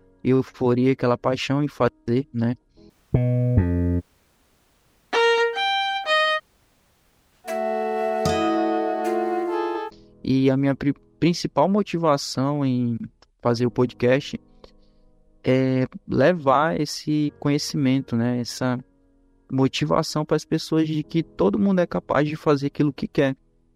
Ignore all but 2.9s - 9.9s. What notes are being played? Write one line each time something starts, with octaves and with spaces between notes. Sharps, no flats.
B2
F2
A#4
G5
D#5
A3 F#4 E5
E4 D#5
F4
G#4 A4